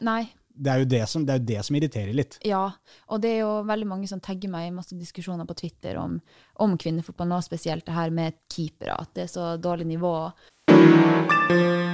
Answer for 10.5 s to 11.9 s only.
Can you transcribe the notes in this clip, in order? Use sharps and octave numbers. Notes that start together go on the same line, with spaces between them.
D#3 E3 F#3 A3 D4 E4
D6 A6 E7
F3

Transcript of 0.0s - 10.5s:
Nei. Det er, som, det er jo det som irriterer litt. Ja, og det er jo veldig mange som tagger meg i masse diskusjoner på Twitter om, om kvinnefotball, nå spesielt det her med keepere, at det er så dårlig nivå,